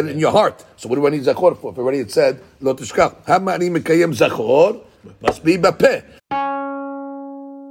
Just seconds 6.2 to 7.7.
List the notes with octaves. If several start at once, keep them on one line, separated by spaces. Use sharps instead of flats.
C#4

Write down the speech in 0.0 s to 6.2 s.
it in your heart. So what do I need zachor for? If already it said lo tishkach, hamani mekayem zachor must be bape?